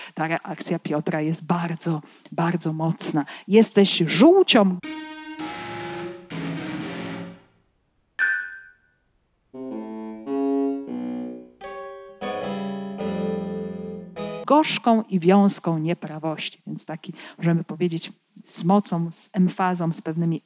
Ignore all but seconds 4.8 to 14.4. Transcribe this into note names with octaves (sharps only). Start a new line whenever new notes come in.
D#4
F#3 F4 G#5
D3 E3 F3 G#3 A3 C#4
D3 F#3 D#4
A2 F3 C#4 G4
F#6 G6 A6
C3
A2
C#3
B1
G4 C#5
G#2 B3 C#5 D5 C#6
C#3 G3 E4
F2 A2 G3 D4
E3 G#3 D#6